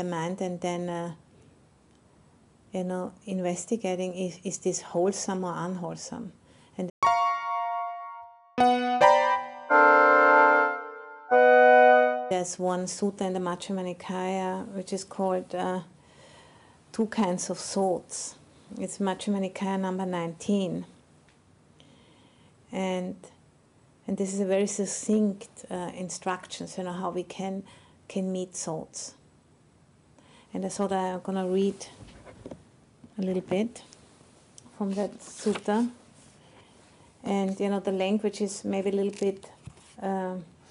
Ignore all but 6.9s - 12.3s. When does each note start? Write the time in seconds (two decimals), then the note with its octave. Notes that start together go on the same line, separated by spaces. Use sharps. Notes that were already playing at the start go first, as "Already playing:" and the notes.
7.03 F5 A#5 C#6
8.58 B3 F#5
9.01 C5 D5 G5 A#5 B5
9.70 C4 D4 A4 A#4 C5 F5
11.31 B3 D#5 F#5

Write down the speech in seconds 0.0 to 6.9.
the mind and then uh, you know investigating is, is this wholesome or unwholesome. And